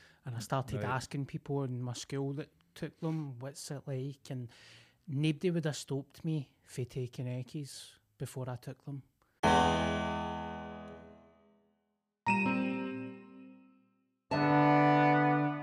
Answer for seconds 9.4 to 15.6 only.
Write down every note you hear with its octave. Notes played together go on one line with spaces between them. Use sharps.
E2 G#3 C4
A#2 G3 A#5 D#7 E7
C4
D3 B3 D5 E5 A5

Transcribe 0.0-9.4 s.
and I started Right. asking people in my school that took them, "What's it like?" And nobody would have stopped me for taking Eckies before I took them,